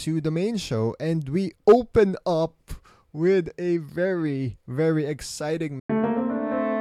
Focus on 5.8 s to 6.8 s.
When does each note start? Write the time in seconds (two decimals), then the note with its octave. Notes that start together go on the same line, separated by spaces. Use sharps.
5.89 A3
6.04 A#3
6.16 C4
6.30 A3 D4
6.51 C4